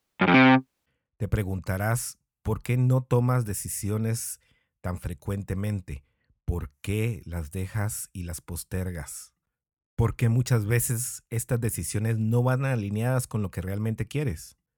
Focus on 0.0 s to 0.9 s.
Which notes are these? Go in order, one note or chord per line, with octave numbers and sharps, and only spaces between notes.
F#2
F2
C3